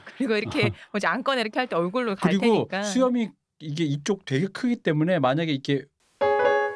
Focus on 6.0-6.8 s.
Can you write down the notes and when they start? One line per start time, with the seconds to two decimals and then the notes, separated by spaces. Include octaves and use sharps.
6.21 G#4 C#5
6.39 B4
6.44 G#4 C#5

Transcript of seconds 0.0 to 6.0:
그리고 이렇게 뭐지 안거나 이렇게 할 때 얼굴로 갈 그리고 테니까. 수염이 이게 이쪽 되게 크기 때문에 만약에 이렇게